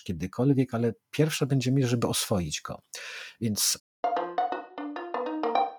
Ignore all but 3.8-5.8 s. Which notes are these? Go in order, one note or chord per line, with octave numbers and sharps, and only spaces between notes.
F5
F3
F#5
F#4
D4
F4
B3
D#4
A#3
G5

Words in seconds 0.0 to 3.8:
kiedykolwiek, ale pierwsze będzie mieć, żeby oswoić oswoić go. Więc